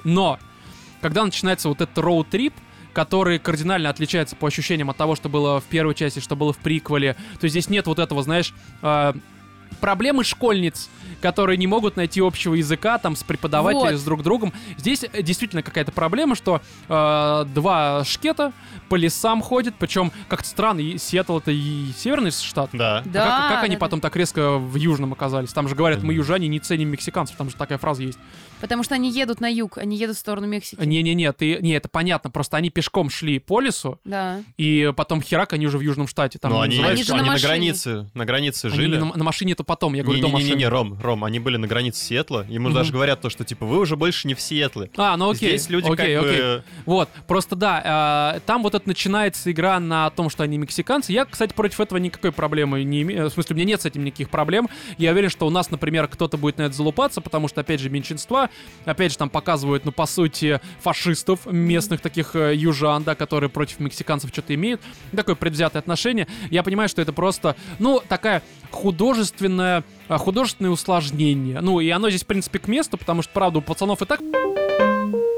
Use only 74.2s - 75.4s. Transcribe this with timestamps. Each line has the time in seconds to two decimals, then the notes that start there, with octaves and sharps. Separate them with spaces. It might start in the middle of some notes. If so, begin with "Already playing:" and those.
Already playing: D#4
74.34 C5
74.44 G4
74.56 D5
74.69 D5
74.79 G#3 C5
75.13 A#4